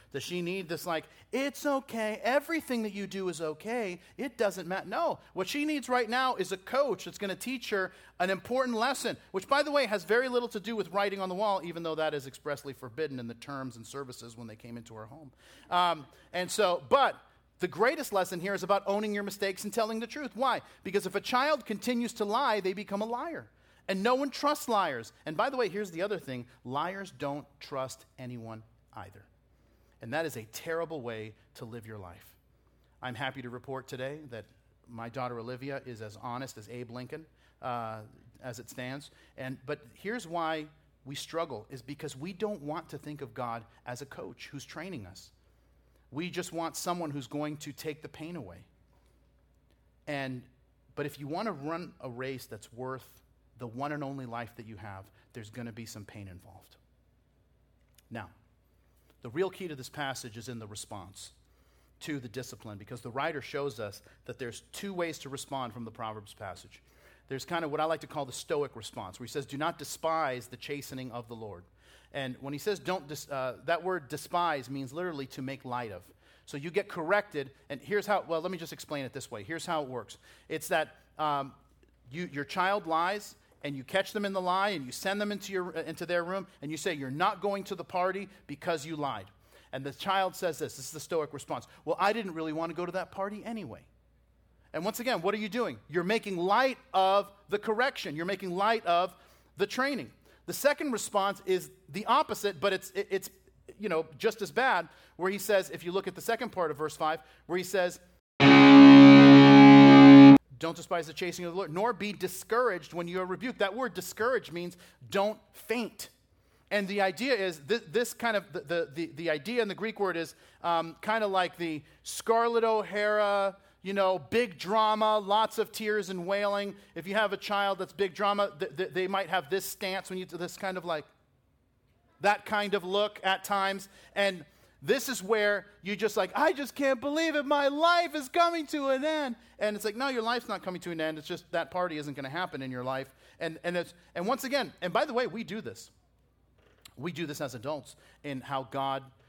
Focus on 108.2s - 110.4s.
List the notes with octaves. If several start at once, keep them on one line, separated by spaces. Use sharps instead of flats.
C#3 G#3